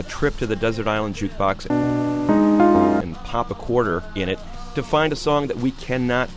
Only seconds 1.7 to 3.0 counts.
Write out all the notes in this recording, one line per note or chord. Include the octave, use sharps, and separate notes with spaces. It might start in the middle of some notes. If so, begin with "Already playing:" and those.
Already playing: B2 D4
B2
G#3 D#4 D#5
F4 F5
F#2